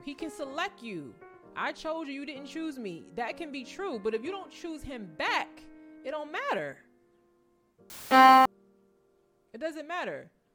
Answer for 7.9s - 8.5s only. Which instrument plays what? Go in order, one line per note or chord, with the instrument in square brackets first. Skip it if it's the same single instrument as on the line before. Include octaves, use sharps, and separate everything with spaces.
[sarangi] C4